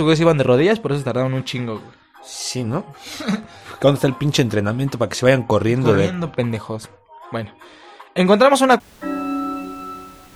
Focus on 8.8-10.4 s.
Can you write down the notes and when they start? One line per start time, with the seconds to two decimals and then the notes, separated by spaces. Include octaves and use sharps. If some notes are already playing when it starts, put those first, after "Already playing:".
9.01 F#3 C#4 D#4 D5 E6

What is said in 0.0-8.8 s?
güeyes iban de rodillas, por eso tardaron un chingo, güey. Sí, ¿no? ¿Dónde está el pinche entrenamiento para que se vayan corriendo, de... Corriendo, pendejos. Bueno, encontramos una